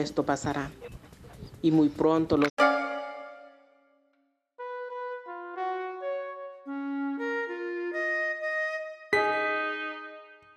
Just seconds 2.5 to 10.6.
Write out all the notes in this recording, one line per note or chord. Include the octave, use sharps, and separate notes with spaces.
C#4 D5 F5 F#5
B4
B4
F4
F#4
C#5
C#4
A#4
F4
D#5
D#5
D#4 G#4 D#5 B6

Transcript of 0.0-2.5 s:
esto pasará. Y muy pronto lo